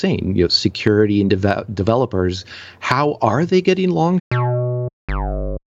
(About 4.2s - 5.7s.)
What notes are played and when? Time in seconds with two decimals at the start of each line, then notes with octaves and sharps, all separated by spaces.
4.31 B2
5.09 G1